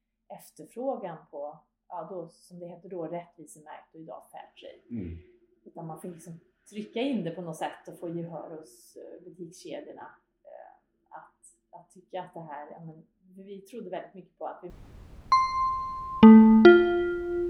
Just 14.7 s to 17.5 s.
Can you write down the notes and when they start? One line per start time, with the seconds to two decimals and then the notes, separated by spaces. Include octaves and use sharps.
15.32 C6
16.23 A3
16.65 F4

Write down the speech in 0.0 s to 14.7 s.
efterfrågan på, ja då, som det hette då, rättvisemärkt och idag Fairtrade. Mm. Utan man fick liksom trycka in det på något sätt och få gehör hos eh, butikskedjorna. Eh, att, att tycka att det här, ja, men, vi trodde väldigt mycket på att vi